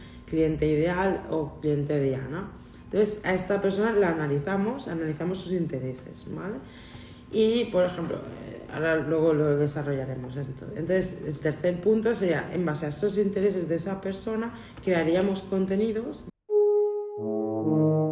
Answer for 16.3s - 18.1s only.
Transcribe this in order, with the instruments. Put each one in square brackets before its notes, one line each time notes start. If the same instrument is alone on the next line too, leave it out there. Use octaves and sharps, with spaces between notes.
[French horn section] G#4
A2
D#3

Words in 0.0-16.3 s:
cliente ideal o cliente diana. Entonces, a esta persona la analizamos, analizamos sus intereses, ¿vale? Y, por ejemplo, eh, ahora luego lo desarrollaremos. Entonces, el tercer punto sería, en base a esos intereses de esa persona, crearíamos contenidos